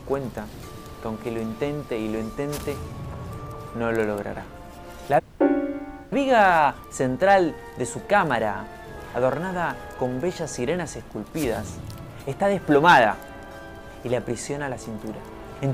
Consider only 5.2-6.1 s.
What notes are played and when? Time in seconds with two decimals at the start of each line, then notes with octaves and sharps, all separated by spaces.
5.40 C#4 D4 F4 G4 C#5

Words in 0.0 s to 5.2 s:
cuenta que aunque lo intente y lo intente, no lo logrará. La